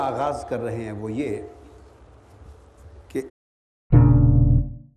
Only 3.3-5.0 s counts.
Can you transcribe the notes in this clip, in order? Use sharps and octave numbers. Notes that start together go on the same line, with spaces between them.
E1 A#2 C#3 D4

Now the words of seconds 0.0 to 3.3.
آغاز کر رہے ہیں وہ یہ کہ